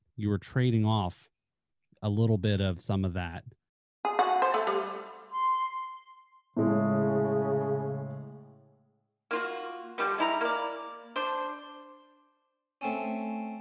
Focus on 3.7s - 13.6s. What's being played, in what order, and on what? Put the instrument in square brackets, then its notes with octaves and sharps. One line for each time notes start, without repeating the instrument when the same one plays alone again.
[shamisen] G#4
F#4
C5
A3
G3
[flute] C6
[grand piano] A2 G#3 [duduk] C#3
[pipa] A#3 F4 F#4
D3 G3 B3
G#3 E4 A#5
A#3 D5
D4 C5
[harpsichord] A3 C4 C#4